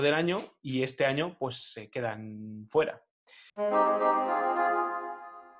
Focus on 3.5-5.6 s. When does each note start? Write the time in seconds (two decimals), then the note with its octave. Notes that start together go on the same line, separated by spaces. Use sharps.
3.58 G#3
3.71 C4 D#4 G4
3.85 G#3
3.99 C4 D#4 G4
4.13 C4
4.27 F4 G#4
4.41 C4
4.55 F4 G#4